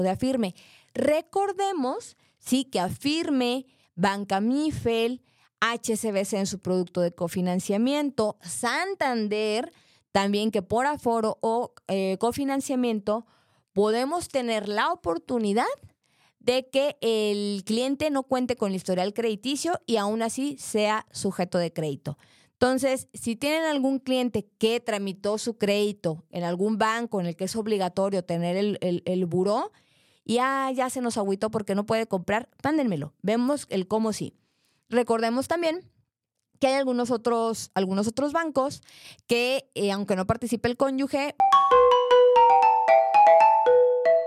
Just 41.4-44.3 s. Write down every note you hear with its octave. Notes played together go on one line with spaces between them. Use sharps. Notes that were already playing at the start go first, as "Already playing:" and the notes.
Already playing: G5
C#6
B4 C6
B5
B4 B5
A#5
G5
A5
E5 G5
G#5
E5
A5
B4
E5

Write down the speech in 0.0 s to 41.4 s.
de Afirme. Recordemos, sí, que Afirme, Banca Mifel, HCBC en su producto de cofinanciamiento, Santander, también que por aforo o eh, cofinanciamiento podemos tener la oportunidad de que el cliente no cuente con el historial crediticio y aún así sea sujeto de crédito. Entonces, si tienen algún cliente que tramitó su crédito en algún banco en el que es obligatorio tener el, el, buró y ah, ya se nos agüitó porque no puede comprar, mándenmelo. Vemos el cómo sí. Recordemos también que hay algunos otros, algunos otros bancos que, eh, aunque no participe el cónyuge,